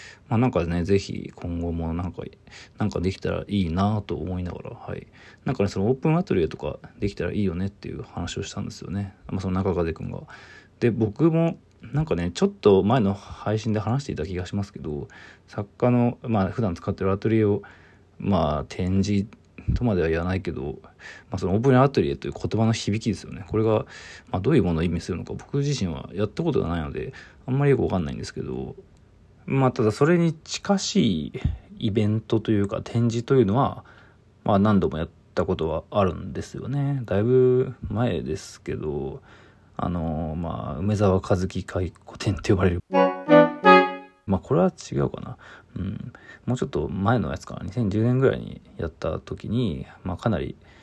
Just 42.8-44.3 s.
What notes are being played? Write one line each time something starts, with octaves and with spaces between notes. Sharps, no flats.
F#3 C#4 F#4 B4
E3 B3 D4
F#3 C#4 G#4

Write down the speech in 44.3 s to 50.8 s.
まあ、これは違うかな。うん。もうちょっと前のやつかな。2010年ぐらいにやった時に、まあ、かなり、